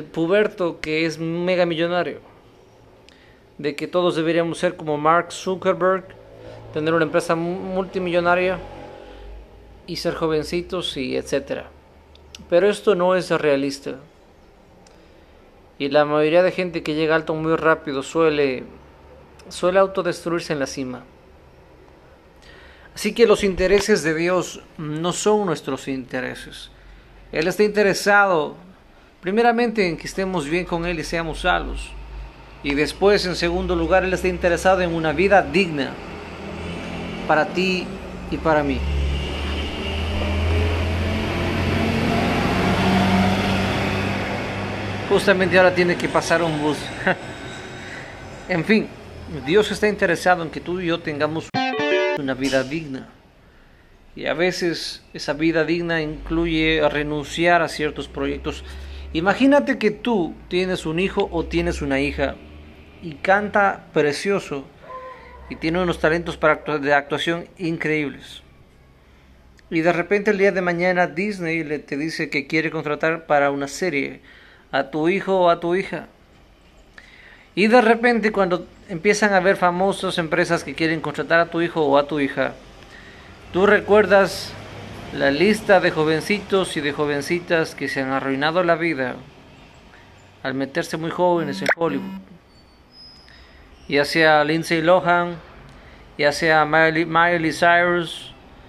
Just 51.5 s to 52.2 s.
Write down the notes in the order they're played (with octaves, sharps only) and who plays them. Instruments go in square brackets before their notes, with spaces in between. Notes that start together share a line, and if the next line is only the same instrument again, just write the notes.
[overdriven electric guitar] C4 [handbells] F#5
[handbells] A4
[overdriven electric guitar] D4
[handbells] F#4